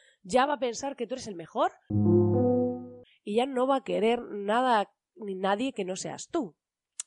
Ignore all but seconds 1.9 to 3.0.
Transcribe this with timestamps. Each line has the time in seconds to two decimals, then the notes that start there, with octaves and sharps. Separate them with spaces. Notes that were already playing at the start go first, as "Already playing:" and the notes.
Already playing: G#2
2.05 F3
2.33 B3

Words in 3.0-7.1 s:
y ya no va a querer nada ni nadie que no seas tú.